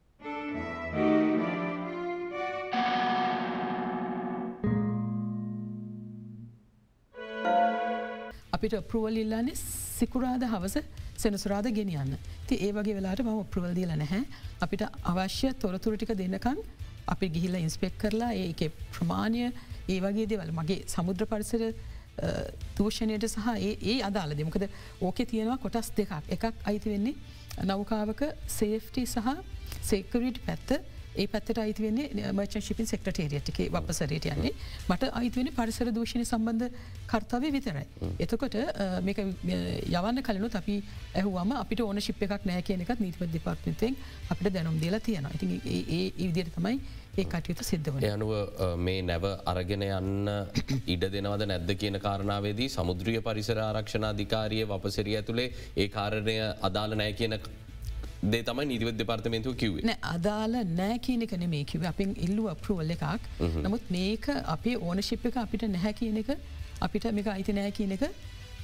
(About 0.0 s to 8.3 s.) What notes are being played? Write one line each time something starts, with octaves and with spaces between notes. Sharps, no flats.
D4 A4
E2 E5
D#3 A3 D#4 F#4 G4
F3 D4 E4 G4 D5
F4
F#4 D5
F#3 A#3 B3 F#5
A#2 G#3
A3 B4 C#5
E4 C5 F5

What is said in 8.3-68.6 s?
අපිට ප්‍රුවල් ඉල්ලාන්නේ සිකුරාද හවස සෙනසුරාද ගෙනියන්න. ති ඒ වගේ වෙලාට ම ප්‍රවල්දිල නැහැ. අපිට අවශ්‍ය තොරතුරටික දෙන්නකන් අපි ගිහිල්ල ඉන්ස්පෙක් කරලා ඒක ප්‍රමාණය ඒ වගේ දෙවල් මගේ සමුද්‍ර පරිසර දූෂණයට සහ ඒ අදාල දෙමකද ඕක තියෙනවා කොටස් දෙකක් එකක් අයිති වෙන්නේ නෞකාවක සේෆ්ටි සහ සේකරීට් පැත්ත ඒ පැත්තට අයිතිවන්නේ මචන් ශිපින් සෙක්ටේරියට්ක වපසරයට යන්නේ මට අයිතිවෙන පරිසර දූෂණය සම්බන්ධ කර්තාවය විතරයි. එතකොට මේක යවන්න කලනු අපි ඇහුවම අපිට ඕන ශිප් එකක් නෑ කියනකත් නීතිප දෙපාර්තනතෙන් අපිට දැනුම් දේලා තියෙන ඉතින් ඒ ඉවිදියට තමයි ඒ කටයුතු සිද්ධවන. යනුව මේ නැව අරගෙන යන්න ඉඩ දෙනවද නැද්ද කියන කාරණාවේදී සමුද්‍රිය පරිසර ආරක්ෂණ අධිකාරිය වපසරිය ඇතුළේ ඒ කාරණය අදාළ නෑ කියන දේ තමයි නිතිවත් දෙපාර්තමේන්තුව කිව්වේ. නෑ අදාල නෑ කියනක නෙමේ කිව අපින් ඉල්ලු අප්‍රවල් එකක්. නමුත් මේක අපේ ඕනශිප් එක අපිට නැහැ කියන එක අපිට මේක අයිති නෑ කියන එක